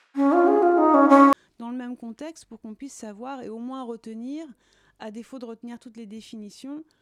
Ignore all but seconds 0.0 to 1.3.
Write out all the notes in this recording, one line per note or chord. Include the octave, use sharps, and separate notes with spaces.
C#4
F4
G#4
F4
D#4
C#4
C#4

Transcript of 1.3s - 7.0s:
dans le même contexte pour qu'on puisse savoir et au moins retenir, à défaut de retenir toutes les définitions,